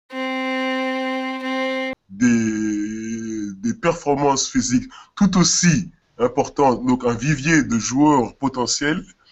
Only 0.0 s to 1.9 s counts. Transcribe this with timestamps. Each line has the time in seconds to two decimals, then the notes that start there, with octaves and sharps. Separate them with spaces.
0.12 C4
1.42 C4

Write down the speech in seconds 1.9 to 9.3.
des, performances physiques tout aussi importantes, donc un vivier de joueurs potentiels